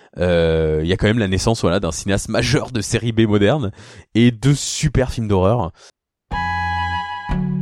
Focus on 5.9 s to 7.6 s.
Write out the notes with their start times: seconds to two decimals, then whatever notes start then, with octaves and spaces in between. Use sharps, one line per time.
6.32 F2 G#5 B5
7.29 D3 F#3